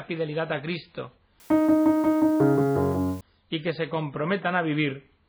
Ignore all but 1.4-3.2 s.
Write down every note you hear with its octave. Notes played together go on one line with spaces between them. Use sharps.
D#4
D#4
D#4
D#4
D#4
C#3
C#3
F#2
F#2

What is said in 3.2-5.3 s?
y que se comprometan a vivir